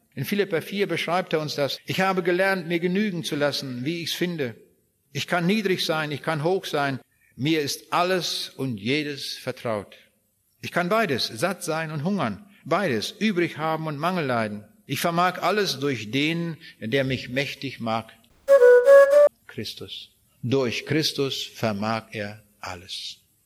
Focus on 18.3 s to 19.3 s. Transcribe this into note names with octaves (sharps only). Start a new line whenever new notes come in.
C#5
B4
C#5
D5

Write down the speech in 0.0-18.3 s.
In Philippa 4 beschreibt er uns das. Ich habe gelernt, mir genügen zu lassen, wie ich's finde. Ich kann niedrig sein, ich kann hoch sein. Mir ist alles und jedes vertraut. Ich kann beides, satt sein und hungern, beides, übrig haben und Mangel leiden. Ich vermag alles durch den, der mich mächtig mag,